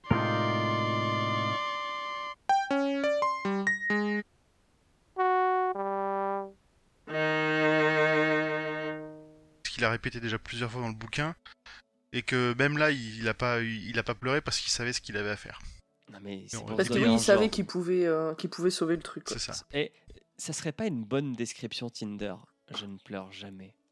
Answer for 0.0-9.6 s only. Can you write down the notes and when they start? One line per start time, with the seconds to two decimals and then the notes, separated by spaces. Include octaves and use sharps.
0.11 A2 C3 G#3 D#4 F4 A#4 D5 C6
2.49 G5
2.71 C#4
3.04 D5
3.22 C6
3.45 G3
3.67 A#6
3.90 G#3
5.18 F#4
5.75 G3
7.11 D#3 D#4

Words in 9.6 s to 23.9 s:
ce qu'il a répété déjà plusieurs fois dans le bouquin, et que même là, il, il a pas, il a pas pleuré parce qu'il savait ce qu'il avait à faire. Non mais c'est Non, pour Parce que un il savait genre. qu'il pouvait euh, qu'il pouvait sauver le truc. quoi. C'est ça. Et ça serait pas une bonne description Tinder. Je ne pleure jamais.